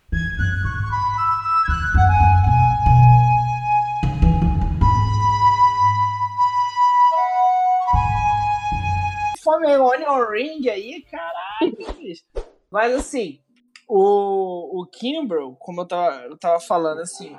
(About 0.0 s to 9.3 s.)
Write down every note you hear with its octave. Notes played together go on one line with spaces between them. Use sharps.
E3 G#6
F#2 F#6
G#2 C#6
C#6
B5
E6
E6
G#6
E2 F#6
F#2 F#5
G#5
F#2
F#5
B2 G#5
B2
C#3
E3
E2
E2
G#2 B5
B5
E5
F#5
C#6
B5
G#2 G#5
F#2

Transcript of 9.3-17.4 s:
fome aí. Onion ring aí, caralho. Mas assim, o, o Kimbrough, como eu tava, eu tava falando, assim,